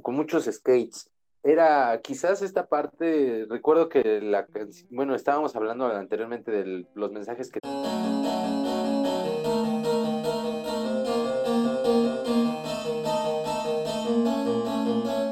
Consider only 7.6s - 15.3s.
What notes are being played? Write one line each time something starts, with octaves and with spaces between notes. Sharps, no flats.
C#3
F#3 A3 D#4
C#3
F#3 A3 D#4
C#3
F#3 A3 D#4
C#3
F#3 A3 D#4
D#3
A3 D#4 A#4
D#3
A3 D#4 A#4
D#3
A3 D#4 A#4
D#3
A3 D#4 A#4
C3
D#3 A#3 F4
C3
D#3 A#3 F4
C3
D#3 A#3 F4
C3
D#3 A#3 F4
D#3
A3 D#4 A4 D#5
D#3
A3 D#4 A4 D#5
D#3
A3 D#4 A4 D#5
D#3
A3 D#4 A4 D#5
A#2
A3 C#4
A#2
A3 C#4
A#2
A3 C#4